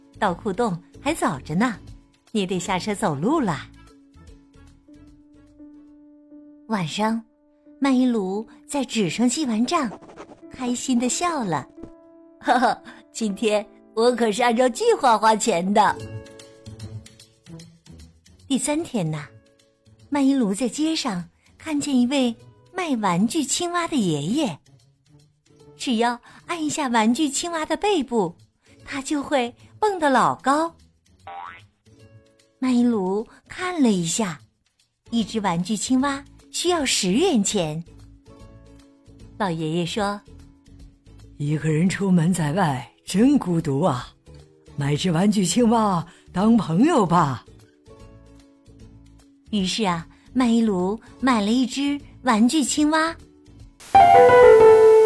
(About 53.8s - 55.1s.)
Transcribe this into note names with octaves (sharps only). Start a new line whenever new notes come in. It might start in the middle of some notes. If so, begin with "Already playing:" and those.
G5
F5
B4
B4
A4
A4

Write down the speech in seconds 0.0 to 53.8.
到库洞还早着呢，你得下车走路了。”晚上，麦伊卢在纸上记完账，开心的笑了。哈哈，今天我可是按照计划花钱的。第三天呢，麦伊卢在街上看见一位卖玩具青蛙的爷爷。只要按一下玩具青蛙的背部，它就会蹦得老高。麦伊卢看了一下，一只玩具青蛙需要十元钱。老爷爷说。一个人出门在外真孤独啊，买只玩具青蛙当朋友吧。于是啊，麦伊卢买了一只玩具青蛙，